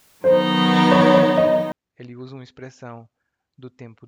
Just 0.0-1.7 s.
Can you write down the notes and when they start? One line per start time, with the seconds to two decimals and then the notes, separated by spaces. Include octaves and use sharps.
0.23 D#3 F#3 B3 D#4 C5
0.91 C#5
1.14 C#5
1.37 D#5